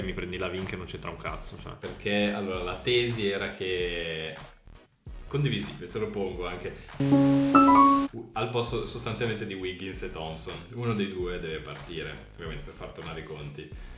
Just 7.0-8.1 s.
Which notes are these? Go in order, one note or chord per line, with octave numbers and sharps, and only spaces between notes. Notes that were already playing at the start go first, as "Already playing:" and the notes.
Already playing: C#3
C#4
C#4 E6
B5
C#6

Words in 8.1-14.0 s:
al posto sostanzialmente di Wiggins e Thompson. Uno dei due deve partire, ovviamente per far tornare i conti.